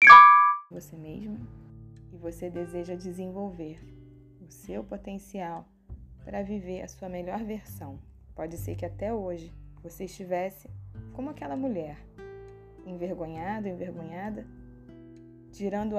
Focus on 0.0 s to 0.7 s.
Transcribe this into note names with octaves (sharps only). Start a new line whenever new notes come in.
B5 D6 G#6 C#7 D7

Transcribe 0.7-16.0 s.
você mesma e você deseja desenvolver o seu potencial para viver a sua melhor versão. Pode ser que até hoje você estivesse como aquela mulher, envergonhado, envergonhada, tirando